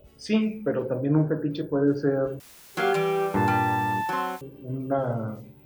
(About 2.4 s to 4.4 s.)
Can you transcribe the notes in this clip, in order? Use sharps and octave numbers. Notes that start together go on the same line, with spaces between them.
F#3 A#3 G4 F5
E3 G3 D5
G2 A#2 A5
G3
F#3 C4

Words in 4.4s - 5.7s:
una